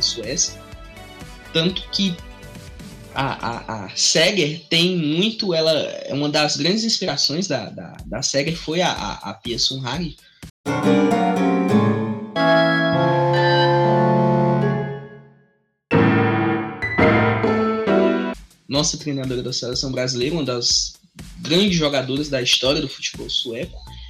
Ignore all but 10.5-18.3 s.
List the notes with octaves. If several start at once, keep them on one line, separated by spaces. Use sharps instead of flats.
F#2 B2 D#3 D4 C5 C#5
G3 B3 C#4 D4 A#4 D5
F#3 A3 B3 D4 A#4 F5
F#3 C4 C#4 G4
A2 C#3 G#3 A3 D5
E3 A#3 C#4 E4 E5 G#6
C#2 F3
D4 A5 B5 G6
F#3 A3
G#4
G1 A2 C#4 A#4 E7
B6
C2 A2 A#4 D#5 F5 C7
A3 A4
G3 B3 E4 F#4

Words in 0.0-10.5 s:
Suécia, tanto que a, a, a Seger tem muito, ela é uma das grandes inspirações da, da, da Seger foi a, a, a Pia Sunhari,